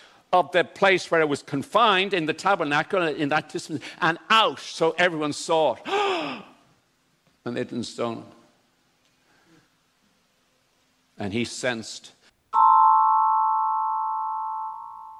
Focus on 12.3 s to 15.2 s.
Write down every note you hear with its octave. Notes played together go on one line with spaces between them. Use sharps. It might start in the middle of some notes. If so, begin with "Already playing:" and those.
A5 A#5 C6 C#6 E6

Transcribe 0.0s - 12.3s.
of the place where it was confined in the tabernacle in that distance and out so everyone saw it. and they didn't stone him. And he sensed